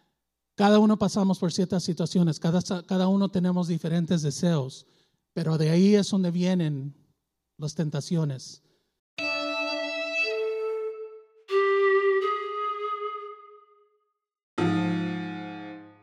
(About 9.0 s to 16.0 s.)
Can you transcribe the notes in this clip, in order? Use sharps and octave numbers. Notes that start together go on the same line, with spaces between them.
D4 E5
A4
G4
G#4
G#2 F3